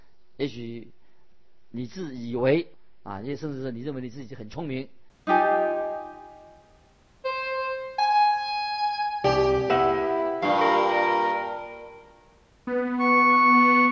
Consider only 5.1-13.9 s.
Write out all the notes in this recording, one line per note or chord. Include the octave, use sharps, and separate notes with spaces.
D#4 F4 G4 G#5
C5
G#5
C2 G4 D5
E4 B4 E5 F#5
G2 A#2 F5
A#4
B3
C#6